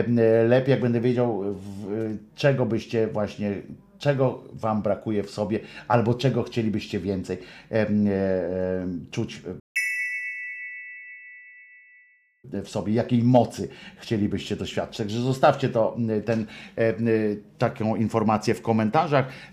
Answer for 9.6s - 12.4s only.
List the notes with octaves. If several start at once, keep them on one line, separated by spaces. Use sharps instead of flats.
B6 C#7 E7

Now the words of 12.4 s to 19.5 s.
w sobie, jakiej mocy chcielibyście doświadczyć. Także zostawcie to, ten, e, taką informację w komentarzach.